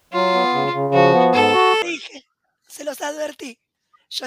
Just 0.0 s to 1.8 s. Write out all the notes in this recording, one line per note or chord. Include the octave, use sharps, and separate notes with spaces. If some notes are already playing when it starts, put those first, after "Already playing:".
F#3 F4
B3
C#3
C#3
F3 F#4
B3
G#2 A4
F#4